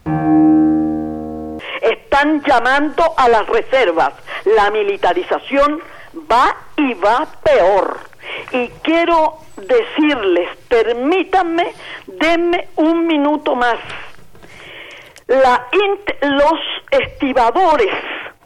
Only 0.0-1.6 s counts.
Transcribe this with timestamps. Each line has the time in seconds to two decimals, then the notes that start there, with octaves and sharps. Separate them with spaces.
0.06 D#2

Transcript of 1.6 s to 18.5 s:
Están llamando a las reservas. La militarización va y va peor. Y quiero decirles, permítanme, denme un minuto más. La los estibadores